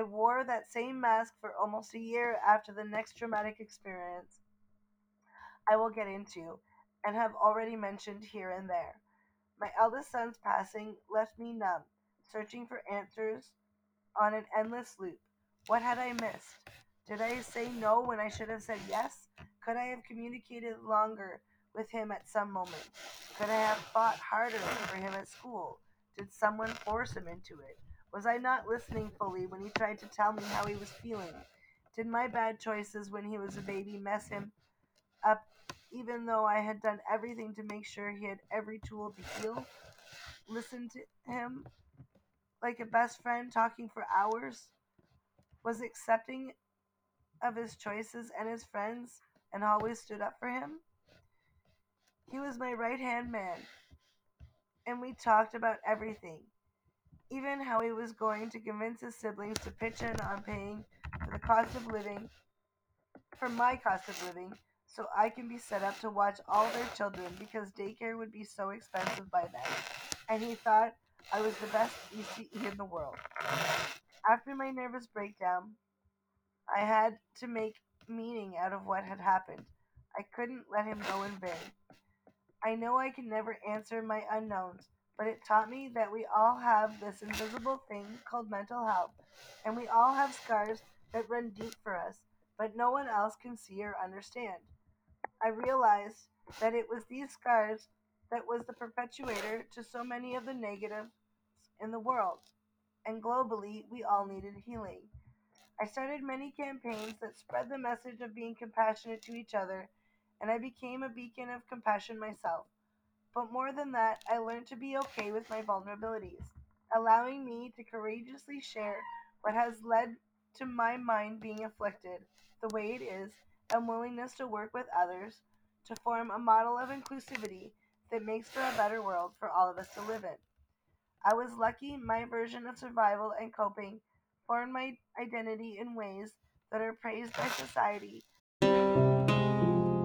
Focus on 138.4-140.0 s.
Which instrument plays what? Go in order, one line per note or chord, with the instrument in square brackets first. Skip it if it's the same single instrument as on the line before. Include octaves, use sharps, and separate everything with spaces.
[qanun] G3 [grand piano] C4
[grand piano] C3
[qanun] G#3 [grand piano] C4
[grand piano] F3